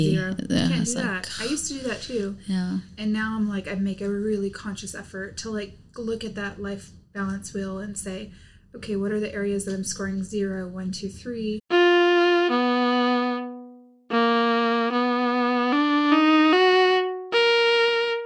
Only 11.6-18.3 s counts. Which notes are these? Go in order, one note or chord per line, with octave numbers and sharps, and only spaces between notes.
F4
B3
A#3
B3
D4
D#4
F#4
A#4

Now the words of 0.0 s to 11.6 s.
You Yeah, can't it's do like- that. I used to do that too. yeah, And now I'm like, I make a really conscious effort to like look at that life balance wheel and say, okay, what are the areas that I'm scoring zero, one, two, three?